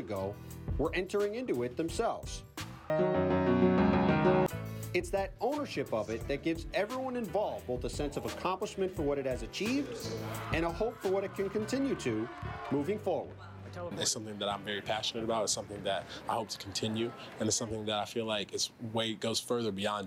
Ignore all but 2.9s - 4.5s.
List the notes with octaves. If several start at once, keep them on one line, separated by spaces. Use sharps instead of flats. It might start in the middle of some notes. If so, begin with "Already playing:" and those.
Already playing: D#3 D#5
F#3
F#2
F#2
B2
F#3
C#2
C#2
D#3
F#3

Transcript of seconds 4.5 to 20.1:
It's that ownership of it that gives everyone involved both a sense of accomplishment for what it has achieved and a hope for what it can continue to moving forward. It's something that I'm very passionate about. It's something that I hope to continue, and it's something that I feel like is way goes further beyond